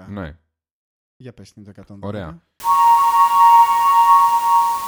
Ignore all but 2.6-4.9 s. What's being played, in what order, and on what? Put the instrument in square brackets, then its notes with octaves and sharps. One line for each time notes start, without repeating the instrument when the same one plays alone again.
[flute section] A#5 C#6